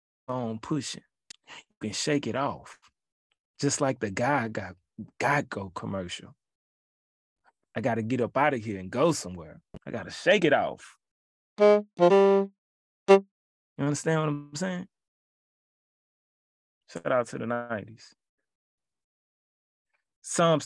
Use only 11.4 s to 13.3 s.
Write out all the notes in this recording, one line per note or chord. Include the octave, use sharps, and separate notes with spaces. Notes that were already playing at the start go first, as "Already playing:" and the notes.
G#3
F3
G3
G3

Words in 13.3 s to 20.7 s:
You understand what I'm saying? Shout out to the 90s. Psalms